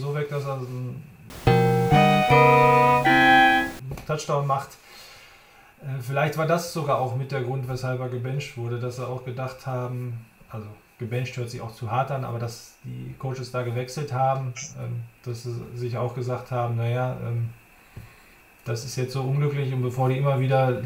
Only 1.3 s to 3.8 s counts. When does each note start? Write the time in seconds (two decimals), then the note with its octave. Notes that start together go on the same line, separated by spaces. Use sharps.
1.47 B2 F3 A#4 G5
1.92 D3 E3 G3 D#5 F#5
2.30 C#3 B3 A#4 D#5 D7
3.05 C4 E4 G5 G#5 B6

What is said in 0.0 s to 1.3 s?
so weg, dass er einen